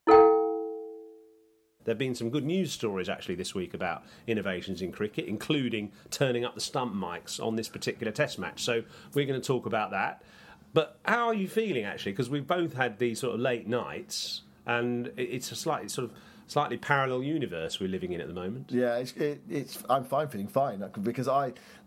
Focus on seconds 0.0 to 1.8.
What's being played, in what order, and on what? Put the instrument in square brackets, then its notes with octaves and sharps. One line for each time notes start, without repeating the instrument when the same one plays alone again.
[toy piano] E4 A4 F5 G5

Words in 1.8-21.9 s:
There have been some good news stories actually this week about innovations in cricket, including turning up the stump mics on this particular Test match. So we're going to talk about that. But how are you feeling actually? Because we've both had these sort of late nights, and it's a slightly sort of slightly parallel universe we're living in at the moment. Yeah, it's, it, it's I'm fine, feeling fine because I,